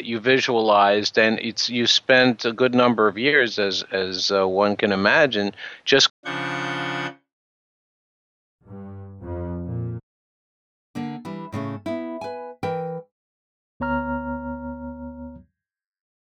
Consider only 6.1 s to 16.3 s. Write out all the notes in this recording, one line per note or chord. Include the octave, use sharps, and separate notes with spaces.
C#3 F3 D4 F#5 G6 G#6
G2
F2
A#2
D3 A#3 D4
E3 G3 D4
A2 C#3 A3 C#4
B3 E4
B4 G#5
E3 A#4 G5
D2 B3 C#5 A#5 F6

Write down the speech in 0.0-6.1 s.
you visualized, and it's you spent a good number of years, as as uh, one can imagine, just